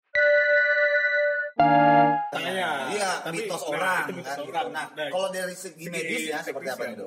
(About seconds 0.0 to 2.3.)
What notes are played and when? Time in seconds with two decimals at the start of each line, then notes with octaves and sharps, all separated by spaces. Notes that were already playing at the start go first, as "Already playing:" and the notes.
0.15 D5 F#6 B6
1.60 D#3 A#3 D4 F5 G#5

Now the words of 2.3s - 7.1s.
katanya. Iya, Tapi, mitos nah, orang itu mitos kan orang. gitu. Nah, Nah, kalau dari segi medis ya seperti apa Dok?